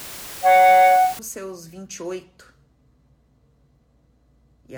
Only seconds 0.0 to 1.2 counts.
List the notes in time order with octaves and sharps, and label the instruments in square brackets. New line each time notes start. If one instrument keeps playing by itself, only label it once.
[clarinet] C#5 [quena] F#5